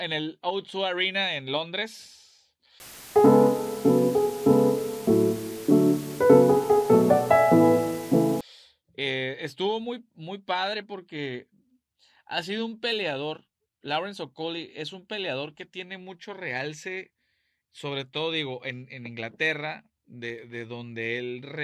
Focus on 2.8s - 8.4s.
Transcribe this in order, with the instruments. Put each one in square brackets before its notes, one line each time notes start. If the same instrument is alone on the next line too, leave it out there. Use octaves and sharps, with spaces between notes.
[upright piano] G#4
C#3 G#3 B3 A4
C#3 F#3 B3 A4
G#4
C#3 G#3 B3 A4
A2 F#3 A3
D3 F#3 A3
B4
C#3 F#3 B3 A4
G#4
G#4
B2 F#3 A3 A4
D5 F#5
E5 G#5
A2 E3 B3
C#3 E3 A3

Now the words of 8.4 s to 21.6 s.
eh, estuvo muy, muy padre porque ha sido un peleador. Lawrence O'Coley es un peleador que tiene mucho realce, sobre todo, digo, en, Inglaterra, de, donde él